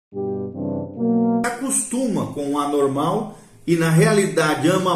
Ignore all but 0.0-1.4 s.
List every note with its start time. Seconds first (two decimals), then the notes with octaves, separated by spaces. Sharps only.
0.14 G2 B2 G3 G4
0.54 G2 C#3 E3 C4 D4
0.97 B2 F#3 A#3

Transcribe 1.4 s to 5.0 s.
acostuma com o anormal e na realidade ama